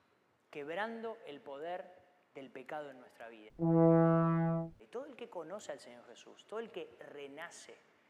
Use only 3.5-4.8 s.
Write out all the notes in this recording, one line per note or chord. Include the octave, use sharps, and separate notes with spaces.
E3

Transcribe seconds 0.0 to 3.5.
quebrando el poder del pecado en nuestra vida.